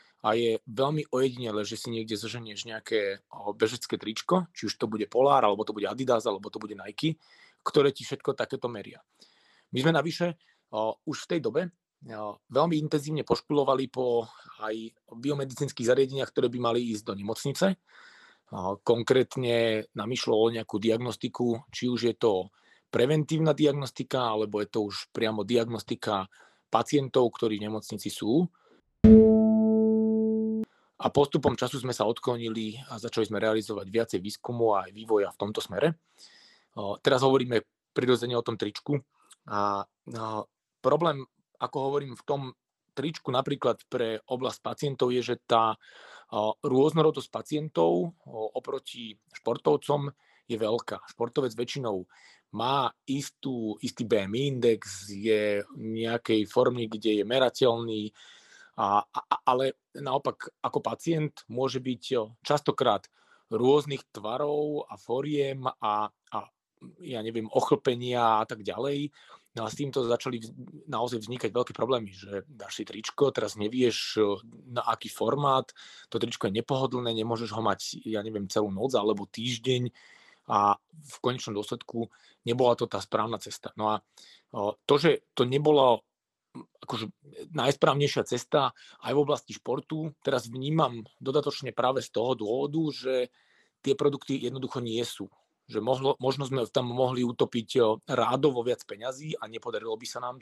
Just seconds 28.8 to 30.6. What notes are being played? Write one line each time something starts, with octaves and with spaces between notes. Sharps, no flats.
A3